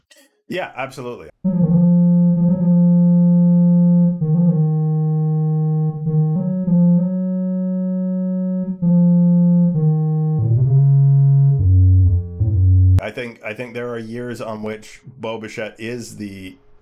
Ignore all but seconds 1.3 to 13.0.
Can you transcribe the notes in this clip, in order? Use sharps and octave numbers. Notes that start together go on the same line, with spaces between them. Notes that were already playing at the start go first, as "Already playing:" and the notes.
F#3
F3
D#3
F3
F3
F#3
F3
D#3
F3
D#3
D#3
F#3
F3
F#3
F3
D#3
A2
A#2
C3
C#3
F#2
F2
A2
F#2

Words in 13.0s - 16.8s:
I think I think there are years on which Bo Bichette is the